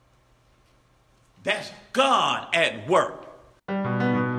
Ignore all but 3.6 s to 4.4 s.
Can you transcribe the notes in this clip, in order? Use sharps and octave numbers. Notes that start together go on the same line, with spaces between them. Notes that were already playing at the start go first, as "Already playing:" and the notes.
G3
B2
B3
B2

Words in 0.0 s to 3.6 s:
That's God at work.